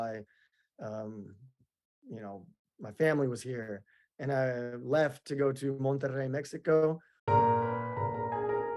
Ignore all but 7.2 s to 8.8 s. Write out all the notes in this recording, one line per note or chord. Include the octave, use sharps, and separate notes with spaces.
A#2 A#4 A#5
B4 B5
B5
A#2 A#4 A#5
A#4 A#5
G#4 G#5
A#4 A#5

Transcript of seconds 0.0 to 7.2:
I um you know my family was here, and I left to go to Monterrey, Mexico,